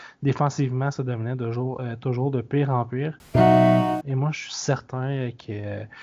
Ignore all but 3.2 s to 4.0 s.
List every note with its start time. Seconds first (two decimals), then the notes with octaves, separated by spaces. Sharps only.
3.35 B2 F#3 D#4 F#4 E5